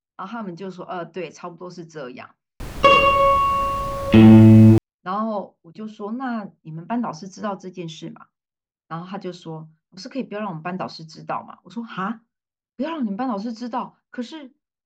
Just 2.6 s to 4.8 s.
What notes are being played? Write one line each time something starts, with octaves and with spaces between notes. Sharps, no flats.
C#5
A2